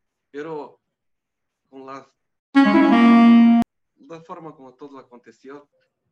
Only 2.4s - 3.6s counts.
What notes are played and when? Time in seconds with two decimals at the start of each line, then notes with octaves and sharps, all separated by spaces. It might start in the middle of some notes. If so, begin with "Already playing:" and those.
2.56 C#4
2.65 G#3
2.74 E4
2.82 C#4
2.91 A#3